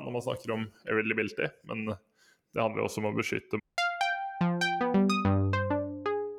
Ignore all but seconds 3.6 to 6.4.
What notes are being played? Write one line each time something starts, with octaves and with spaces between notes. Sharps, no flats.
F5
G5
F3
G5
B3
G3
D#6
G2
C5
D4
G#4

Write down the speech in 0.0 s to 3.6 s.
når man snakker om availability, men det handler også om å beskytte